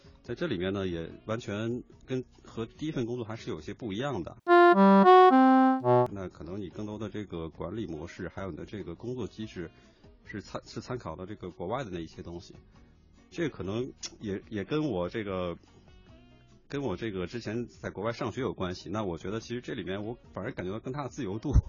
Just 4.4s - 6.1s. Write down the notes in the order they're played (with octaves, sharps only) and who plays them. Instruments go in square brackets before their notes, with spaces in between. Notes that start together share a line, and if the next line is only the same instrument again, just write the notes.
[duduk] F4
G3
F#4
C4
B2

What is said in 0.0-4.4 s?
在这里面呢，也完全跟和第一份工作还是有些不一样的。